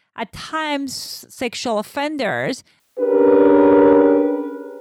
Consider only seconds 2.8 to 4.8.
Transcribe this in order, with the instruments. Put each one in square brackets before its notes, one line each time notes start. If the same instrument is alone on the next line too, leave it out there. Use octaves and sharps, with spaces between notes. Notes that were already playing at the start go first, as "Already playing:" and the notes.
[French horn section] C#4 D4 G4 G#4 A#4 B4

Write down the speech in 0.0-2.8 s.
at times sexual offenders,